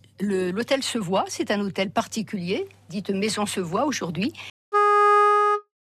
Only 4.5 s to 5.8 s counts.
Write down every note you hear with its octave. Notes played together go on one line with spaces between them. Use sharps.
G#4